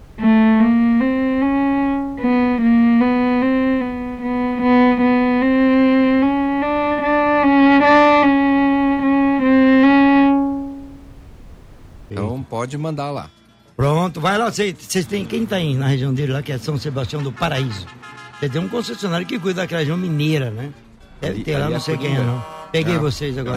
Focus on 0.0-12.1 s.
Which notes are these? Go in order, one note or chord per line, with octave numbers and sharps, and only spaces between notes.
A3
A#3
C4
C#4
B3
A#3
B3
C4
B3
B3
B3
B3
C4
C#4
D4
D4
C#4
D4
C#4
C#4
C4
C#4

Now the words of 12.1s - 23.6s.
Então pode mandar lá. Pronto, vai lá. Vocês têm. Quem tá aí na região dele lá, que é São Sebastião do Paraíso? Você tem um concessionário que cuida daquela região mineira, né? Deve Ali- ter lá, não é sei quem é, não. Peguei Ah, vocês agora.